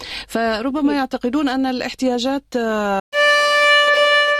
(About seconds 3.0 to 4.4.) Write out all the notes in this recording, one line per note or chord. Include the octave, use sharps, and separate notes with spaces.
D5
D5